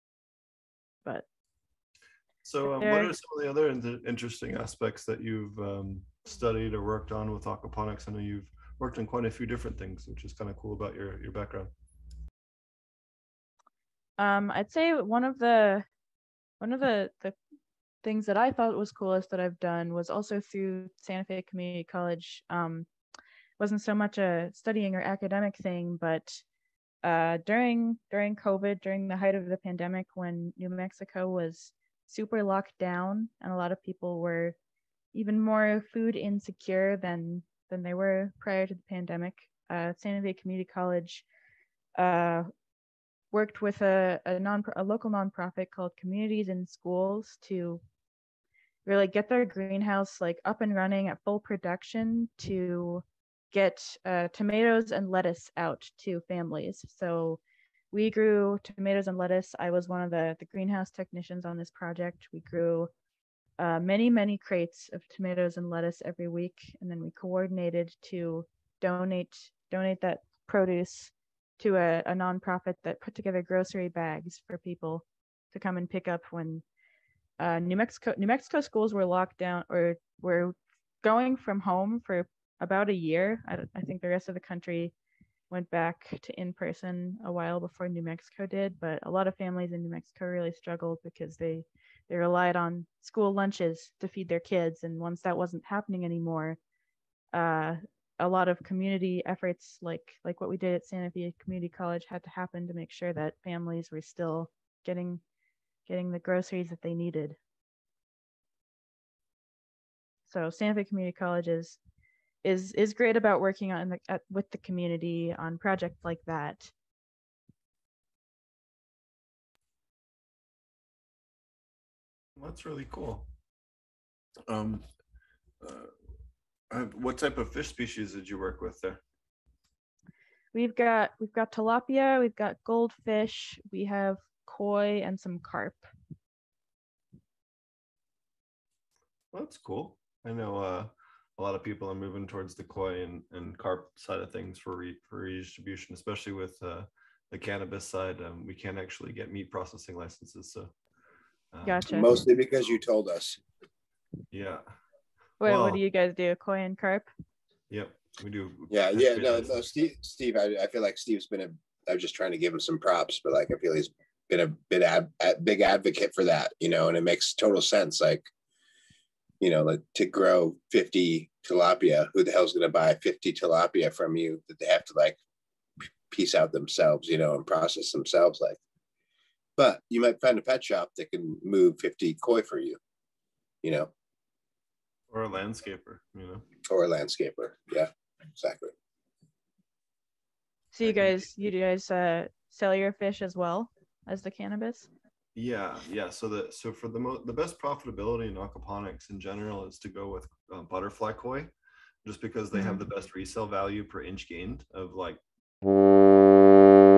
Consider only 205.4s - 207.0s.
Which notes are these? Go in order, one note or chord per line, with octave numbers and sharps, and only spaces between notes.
G2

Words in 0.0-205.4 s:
But so, um, what are some of the other in- interesting aspects that you've um, studied or worked on with aquaponics? I know you've worked on quite a few different things, which is kind of cool about your your background. Um, I'd say one of the one of the the things that I thought was coolest that I've done was also through Santa Fe Community College. Um, wasn't so much a studying or academic thing, but uh, during during COVID, during the height of the pandemic, when New Mexico was super locked down and a lot of people were even more food insecure than than they were prior to the pandemic, uh, Santa Fe Community College uh, worked with a, a non a local nonprofit called Communities in Schools to really get their greenhouse like up and running at full production to get uh, tomatoes and lettuce out to families. So we grew tomatoes and lettuce. I was one of the the greenhouse technicians on this project. We grew uh, many many crates of tomatoes and lettuce every week, and then we coordinated to donate donate that produce to a, a nonprofit that put together grocery bags for people to come and pick up when uh, New Mexico New Mexico schools were locked down or were going from home for about a year. I, I think the rest of the country went back to in person a while before New Mexico did, but a lot of families in New Mexico really struggled because they they relied on school lunches to feed their kids, and once that wasn't happening anymore, uh, a lot of community efforts like like what we did at Santa Fe Community College had to happen to make sure that families were still getting getting the groceries that they needed. So Santa Fe Community College is is is great about working on the, at, with the community on projects like that. That's really cool. Um, uh, what type of fish species did you work with there? We've got we've got tilapia, we've got goldfish, we have koi and some carp. Well, that's cool. I know uh, a lot of people are moving towards the koi and, and carp side of things for re, for redistribution, especially with uh, the cannabis side. Um, we can't actually get meat processing licenses, so um, Gotcha. Mostly because you told us. Yeah. Wait, Well- what do you guys do? Koi and carp? Yep. We do. Yeah, yeah, no, no, Steve, Steve, I, I feel like Steve's been a, I was just trying to give him some props, but like, I feel he's been a bit ad, a big advocate for that, you know, and it makes total sense. Like, you know, like to grow 50 tilapia, who the hell's going to buy 50 tilapia from you that they have to like piece out themselves, you know, and process themselves? Like, but you might find a pet shop that can move 50 koi for you, you know, Or a landscaper, you know. or a landscaper. Yeah, exactly. So you guys you guys uh sell your fish as well as the cannabis? Yeah, yeah. So the so for the most the best profitability in aquaponics in general is to go with uh, butterfly koi, just because they have the best resale value per inch gained of like